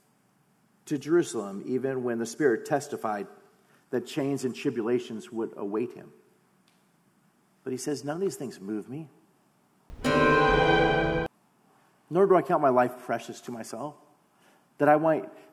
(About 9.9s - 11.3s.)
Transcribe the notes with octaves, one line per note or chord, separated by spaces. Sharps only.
D#2 D3 C4 G#4 B4 G5
F#1 E3